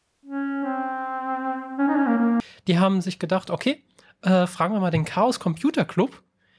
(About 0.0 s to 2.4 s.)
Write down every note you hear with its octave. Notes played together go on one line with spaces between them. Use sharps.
C#4
C4
C#4
D#4
C#4
A#3
A#3